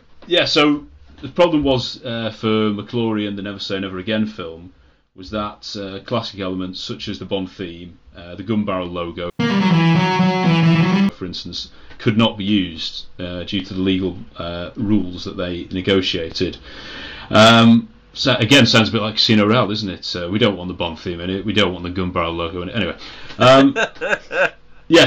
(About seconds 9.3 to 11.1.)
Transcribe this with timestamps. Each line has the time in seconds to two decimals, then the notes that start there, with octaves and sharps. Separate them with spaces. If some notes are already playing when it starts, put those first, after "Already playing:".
9.40 A#3
9.50 G3
9.61 F#3
9.70 E3
9.95 F#3
10.19 F#3
10.45 E3
10.63 E3
10.75 E3
10.82 F#3
10.93 G3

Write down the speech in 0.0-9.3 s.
yeah, so the problem was uh, for McClory and the Never Say Never Again film was that uh, classic elements such as the Bond theme, uh, the gun barrel logo,